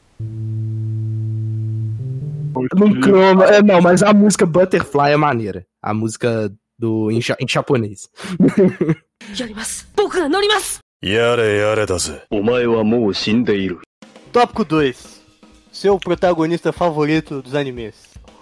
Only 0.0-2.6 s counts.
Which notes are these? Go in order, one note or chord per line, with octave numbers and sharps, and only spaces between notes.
A2
C3
D3